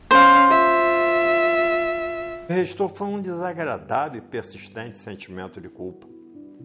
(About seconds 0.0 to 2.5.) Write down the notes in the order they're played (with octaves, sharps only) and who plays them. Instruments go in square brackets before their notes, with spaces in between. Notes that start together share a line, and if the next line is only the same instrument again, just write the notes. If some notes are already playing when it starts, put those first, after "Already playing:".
[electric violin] C#4 F5 [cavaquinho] C5
[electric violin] F4 E5